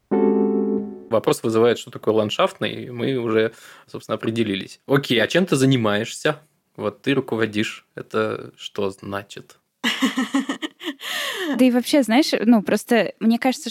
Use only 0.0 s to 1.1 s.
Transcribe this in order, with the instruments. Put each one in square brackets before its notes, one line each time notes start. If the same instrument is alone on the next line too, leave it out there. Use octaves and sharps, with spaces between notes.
[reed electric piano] G#3 C4 C#4 F#4 G4 A4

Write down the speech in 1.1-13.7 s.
вопрос вызывает, что такое ландшафтный, и мы уже, собственно, определились. Окей, а чем ты занимаешься? Вот ты руководишь. Это что значит? Да и вообще, знаешь, ну просто мне кажется,